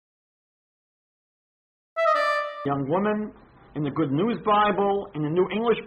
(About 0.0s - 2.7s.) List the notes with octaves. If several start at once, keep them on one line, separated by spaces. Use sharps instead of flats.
E5
D#5
D5